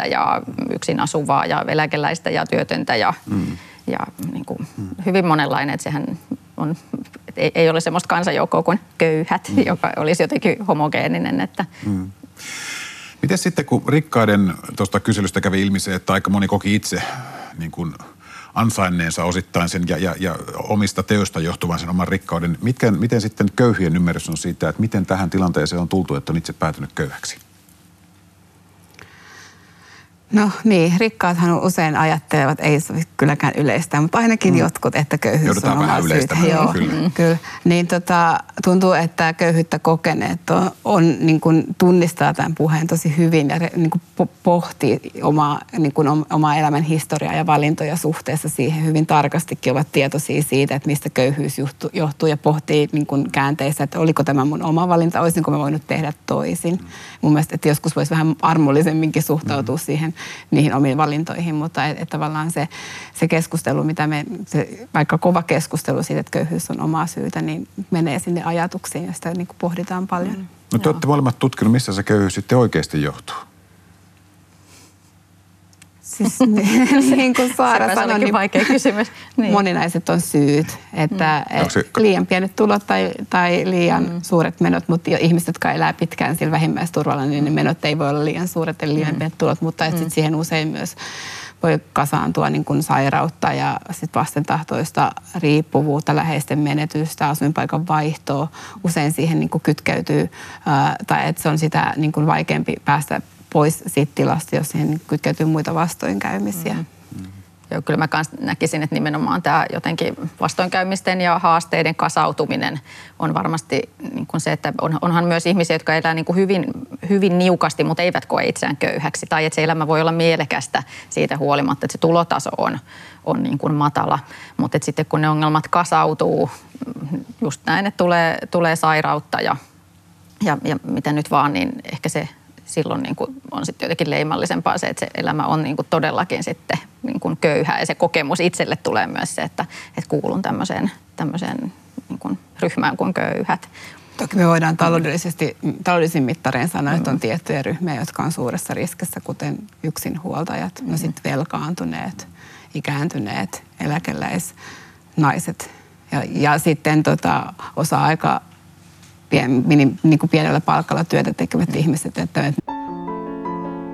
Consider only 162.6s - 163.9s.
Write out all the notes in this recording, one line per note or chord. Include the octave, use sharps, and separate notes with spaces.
C#4 A5
F3
A3 B5
C#4
F3 B5
C#4